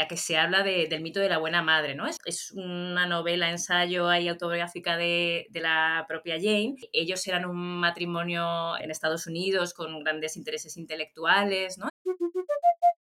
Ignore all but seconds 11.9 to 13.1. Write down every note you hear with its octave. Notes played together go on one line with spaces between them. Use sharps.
F#4
F4
F#4
D5
F5
F5